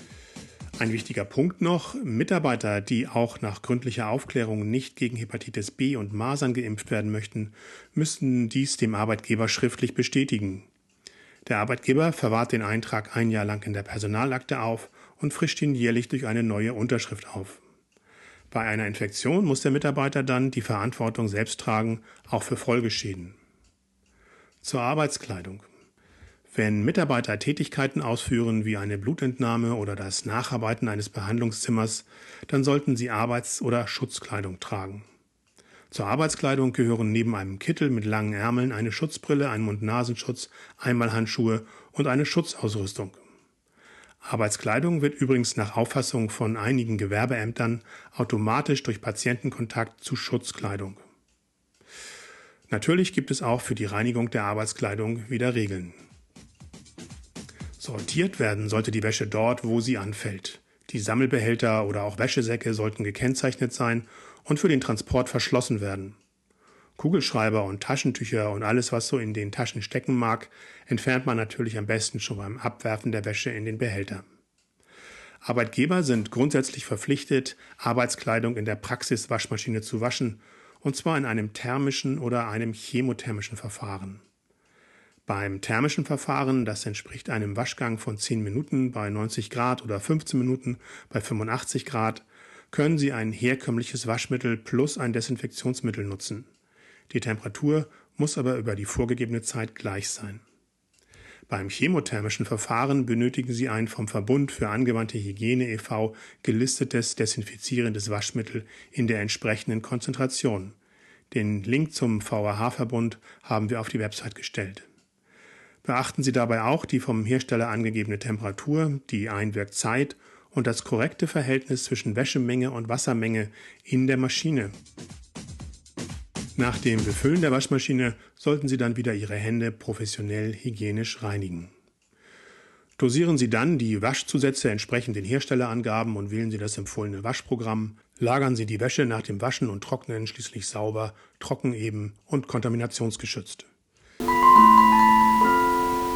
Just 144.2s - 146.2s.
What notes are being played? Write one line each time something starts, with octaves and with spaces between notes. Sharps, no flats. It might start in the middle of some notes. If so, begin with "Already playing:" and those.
Already playing: B3 F4 A4
B5
C6
A3 C4 E4 B5
B5
A5
B5
B5
C4 F4 A4 B5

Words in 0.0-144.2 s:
Ein wichtiger Punkt noch, Mitarbeiter, die auch nach gründlicher Aufklärung nicht gegen Hepatitis B und Masern geimpft werden möchten, müssten dies dem Arbeitgeber schriftlich bestätigen. Der Arbeitgeber verwahrt den Eintrag ein Jahr lang in der Personalakte auf und frischt ihn jährlich durch eine neue Unterschrift auf. Bei einer Infektion muss der Mitarbeiter dann die Verantwortung selbst tragen, auch für Folgeschäden. Zur Arbeitskleidung. Wenn Mitarbeiter Tätigkeiten ausführen wie eine Blutentnahme oder das Nacharbeiten eines Behandlungszimmers, dann sollten sie Arbeits- oder Schutzkleidung tragen. Zur Arbeitskleidung gehören neben einem Kittel mit langen Ärmeln eine Schutzbrille, ein Mund-Nasenschutz, Einmalhandschuhe und eine Schutzausrüstung. Arbeitskleidung wird übrigens nach Auffassung von einigen Gewerbeämtern automatisch durch Patientenkontakt zu Schutzkleidung. Natürlich gibt es auch für die Reinigung der Arbeitskleidung wieder Regeln. Sortiert werden sollte die Wäsche dort, wo sie anfällt. Die Sammelbehälter oder auch Wäschesäcke sollten gekennzeichnet sein und für den Transport verschlossen werden. Kugelschreiber und Taschentücher und alles, was so in den Taschen stecken mag, entfernt man natürlich am besten schon beim Abwerfen der Wäsche in den Behälter. Arbeitgeber sind grundsätzlich verpflichtet, Arbeitskleidung in der Praxiswaschmaschine zu waschen, und zwar in einem thermischen oder einem chemothermischen Verfahren. Beim thermischen Verfahren, das entspricht einem Waschgang von 10 Minuten bei 90 Grad oder 15 Minuten bei 85 Grad, können Sie ein herkömmliches Waschmittel plus ein Desinfektionsmittel nutzen. Die Temperatur muss aber über die vorgegebene Zeit gleich sein. Beim chemothermischen Verfahren benötigen Sie ein vom Verbund für angewandte Hygiene e.V. gelistetes desinfizierendes Waschmittel in der entsprechenden Konzentration. Den Link zum VAH-Verbund haben wir auf die Website gestellt. Beachten Sie dabei auch die vom Hersteller angegebene Temperatur, die Einwirkzeit und das korrekte Verhältnis zwischen Wäschemenge und Wassermenge in der Maschine. Nach dem Befüllen der Waschmaschine sollten Sie dann wieder Ihre Hände professionell hygienisch reinigen. Dosieren Sie dann die Waschzusätze entsprechend den Herstellerangaben und wählen Sie das empfohlene Waschprogramm. Lagern Sie die Wäsche nach dem Waschen und Trocknen schließlich sauber, trocken eben und kontaminationsgeschützt.